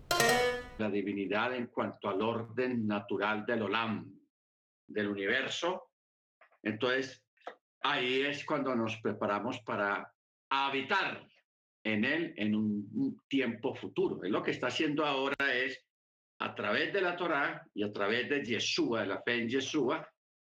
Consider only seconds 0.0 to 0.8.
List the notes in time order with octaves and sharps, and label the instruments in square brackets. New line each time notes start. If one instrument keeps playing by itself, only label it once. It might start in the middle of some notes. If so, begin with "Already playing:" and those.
[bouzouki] F4
A#3
B3